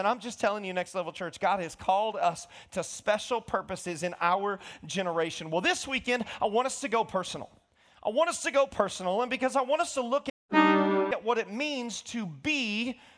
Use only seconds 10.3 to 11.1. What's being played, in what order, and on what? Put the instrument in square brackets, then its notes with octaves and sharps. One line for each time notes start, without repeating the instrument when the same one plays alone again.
[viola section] G3 D4 D#4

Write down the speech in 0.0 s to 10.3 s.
And I'm just telling you, Next Level Church, God has called us to special purposes in our generation. Well, this weekend, I want us to go personal. I want us to go personal, and because I want us to look